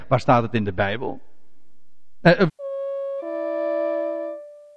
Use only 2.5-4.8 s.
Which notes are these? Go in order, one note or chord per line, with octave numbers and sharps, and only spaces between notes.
C#5
E4 D5